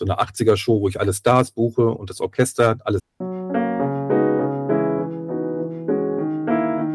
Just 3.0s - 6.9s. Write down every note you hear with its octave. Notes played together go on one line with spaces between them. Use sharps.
F#3
A#3 C#4
C#3
G#3 B3 D#4 F#4
C#3
E3 G#3 C#4 E4
E3
B3 D#4 F#4
E3
G#3 C#4 F#4
D#3
A#3 E4
D#3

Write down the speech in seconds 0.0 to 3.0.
eine 80er-Show, wo ich alle Stars buche und das Orchester alle